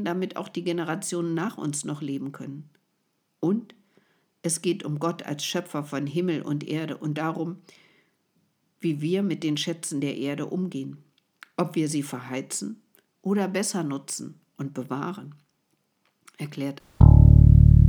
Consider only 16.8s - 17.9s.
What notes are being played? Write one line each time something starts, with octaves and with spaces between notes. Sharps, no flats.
D1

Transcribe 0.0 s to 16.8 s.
damit auch die Generationen nach uns noch leben können? Und es geht um Gott als Schöpfer von Himmel und Erde und darum, wie wir mit den Schätzen der Erde umgehen, ob wir sie verheizen oder besser nutzen und bewahren, erklärt